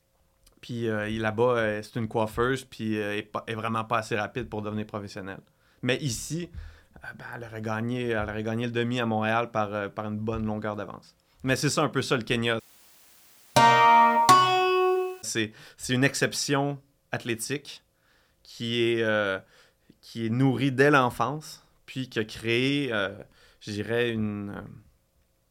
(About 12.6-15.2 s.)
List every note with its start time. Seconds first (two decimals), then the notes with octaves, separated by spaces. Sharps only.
13.56 A#3 D#4
14.29 F#4